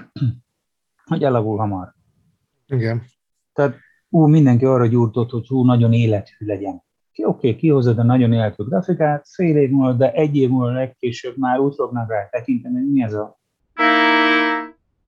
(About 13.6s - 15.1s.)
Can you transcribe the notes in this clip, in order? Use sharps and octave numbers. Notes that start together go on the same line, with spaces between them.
A#3 D#4 E4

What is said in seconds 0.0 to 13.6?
hogy elavul hamar. Igen. Tehát ú, mindenki arra gyúrtott, hogy hú, nagyon élethű legyen. Oké, okay, kihozod a nagyon élethű grafikát, fél év múlva, de egy év múlva legkésőbb már úgy fognak rá tekinteni, hogy mi ez a